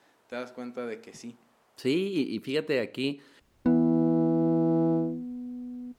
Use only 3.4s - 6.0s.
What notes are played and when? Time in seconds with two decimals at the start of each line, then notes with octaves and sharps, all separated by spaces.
3.66 E3 B3